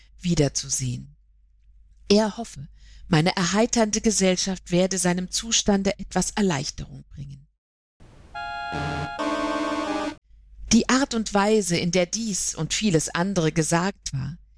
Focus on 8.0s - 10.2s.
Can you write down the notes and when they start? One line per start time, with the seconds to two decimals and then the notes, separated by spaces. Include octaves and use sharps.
8.35 F5 G#5
8.72 E2 D3
9.19 A3 D4 D#4 C5 C#6
9.86 G#3 G4 G#5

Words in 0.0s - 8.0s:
wiederzusehen. Er hoffe, meine erheiternde Gesellschaft werde seinem Zustande etwas Erleichterung bringen.